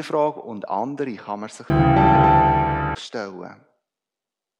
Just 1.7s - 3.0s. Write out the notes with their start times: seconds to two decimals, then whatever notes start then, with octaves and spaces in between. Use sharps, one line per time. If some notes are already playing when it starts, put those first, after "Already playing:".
Already playing: D2 E3 G3 G5
1.79 C#3
1.96 G3 A5
2.15 D2
2.24 A5